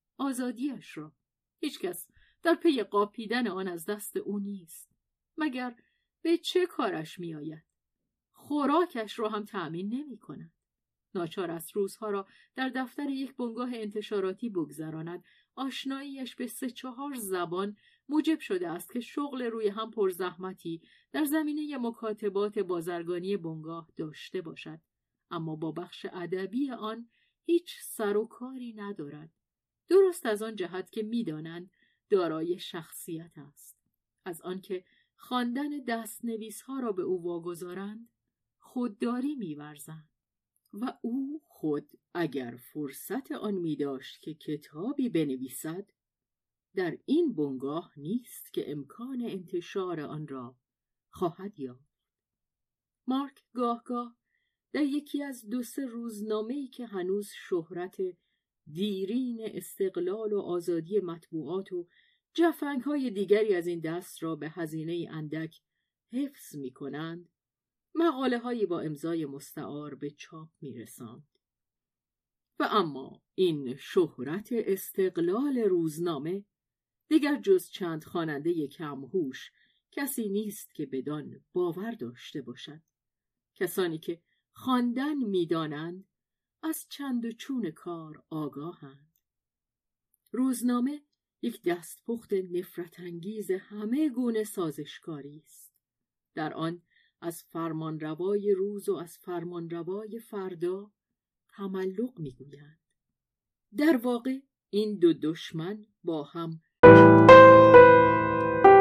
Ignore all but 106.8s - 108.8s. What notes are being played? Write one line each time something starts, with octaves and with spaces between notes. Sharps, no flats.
A2 E3 G3 B4
C5
B4
G4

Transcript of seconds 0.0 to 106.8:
آزادیش را. هیچکس در پی قاپیدن آن از دست او نیست. مگر به چه کارش میآید؟ خوراکش رو هم تأمین نمی کند. ناچار است روزها را در دفتر یک بنگاه انتشاراتی بگذراند. آشناییش به سه چهار زبان موجب شده است که شغل روی هم پرزحمتی در زمینه مکاتبات بازرگانی بنگاه داشته باشد. اما با بخش ادبی آن هیچ سر و کاری ندارد. درست از آن جهت که می‌دانند دارای شخصیت است. از آنکه خواندن دستنویس ها را به او واگذارند خودداری میورزند و او خود اگر فرصت آن می داشت که کتابی بنویسد در این بنگاه نیست که امکان انتشار آن را خواهد یافت مارک گاه گاه در یکی از دو سه روزنامه‌ای که هنوز شهرت دیرین استقلال و آزادی مطبوعات و جفنگ های دیگری از این دست را به هزینه اندک حفظ می کنند مقاله هایی با امضای مستعار به چاپ می رسند. و اما این شهرت استقلال روزنامه دیگر جز چند خواننده کمهوش کسی نیست که بدان باور داشته باشد. کسانی که خواندن می‌دانند از چند و چون کار آگاهند. روزنامه یک دستپخت نفرت انگیز همه گونه سازشکاری است. در آن از فرمانروای روز و از فرمانروای فردا تملق می‌گویند. در واقع این دو دشمن با هم